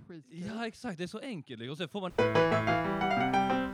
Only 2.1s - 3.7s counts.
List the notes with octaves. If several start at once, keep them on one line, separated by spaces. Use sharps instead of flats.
A2 B4
E3 B4
A2 E5
E3 F5
G3
G3 F#5
F5
C3 F#5
G3 G5
C4